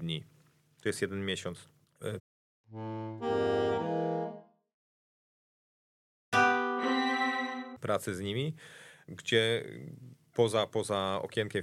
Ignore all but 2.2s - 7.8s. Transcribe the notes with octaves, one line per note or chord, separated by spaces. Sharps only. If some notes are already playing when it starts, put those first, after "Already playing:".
A2
F2 G#2 A#3 G4
E3 G#3 A#3
B3 G4
C4 B6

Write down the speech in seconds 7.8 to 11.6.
pracy z nimi, gdzie poza, poza okienkiem